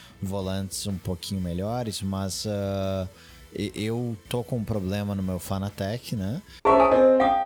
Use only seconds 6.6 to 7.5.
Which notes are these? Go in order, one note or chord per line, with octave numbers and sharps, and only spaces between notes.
C#4 G#4 C5 E5 A5 C#6
G#5 D#6
C4 D#5
F5 G5 D#6